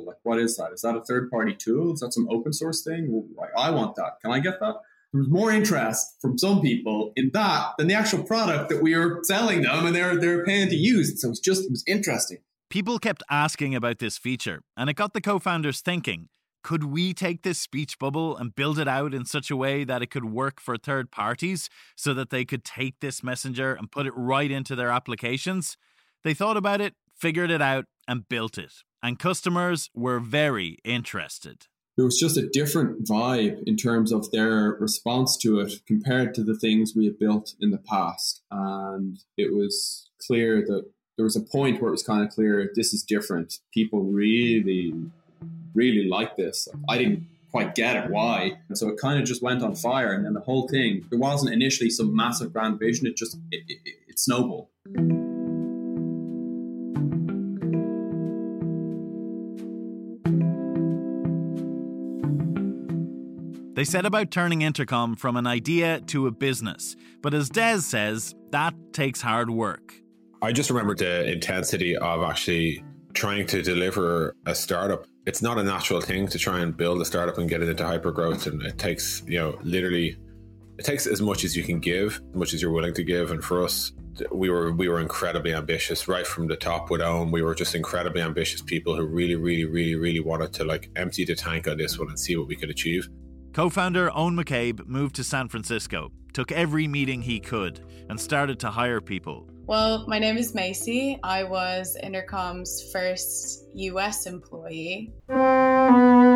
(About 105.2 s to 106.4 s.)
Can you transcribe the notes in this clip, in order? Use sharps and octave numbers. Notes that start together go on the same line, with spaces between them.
C4
B3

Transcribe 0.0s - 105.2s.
Like, what is that? Is that a third party tool? Is that some open source thing? Well, I want that. Can I get that? There was more interest from some people in that than the actual product that we were selling them and they're, they're paying to use. So it was just, it was interesting. People kept asking about this feature, and it got the co founders thinking could we take this speech bubble and build it out in such a way that it could work for third parties so that they could take this messenger and put it right into their applications? They thought about it, figured it out, and built it. And customers were very interested. There was just a different vibe in terms of their response to it compared to the things we had built in the past. And it was clear that there was a point where it was kind of clear this is different. People really really like this. I didn't quite get it why. And so it kind of just went on fire. And then the whole thing, there wasn't initially some massive grand vision. It just, it, it, it snowballed. They set about turning Intercom from an idea to a business. But as Des says, that takes hard work. I just remember the intensity of actually trying to deliver a startup it's not a natural thing to try and build a startup and get it into hyper growth and it takes you know literally it takes as much as you can give as much as you're willing to give and for us we were we were incredibly ambitious right from the top with Eoghan we were just incredibly ambitious people who really really really really wanted to like empty the tank on this one and see what we could achieve co-founder Eoghan McCabe moved to San Francisco took every meeting he could and started to hire people well, my name is Macy. I was Intercom's first US employee.